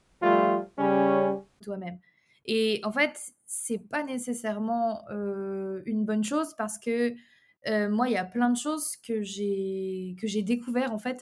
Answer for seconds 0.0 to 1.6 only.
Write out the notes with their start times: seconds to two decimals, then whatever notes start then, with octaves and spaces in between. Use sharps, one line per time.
0.22 F3 G3 A3 F4
0.77 C#3 G3 C#4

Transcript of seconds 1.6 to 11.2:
toi-même. Et en fait, c'est pas nécessairement euh, une bonne chose parce que euh, moi, il y a plein de choses que j'ai que j'ai découvert en fait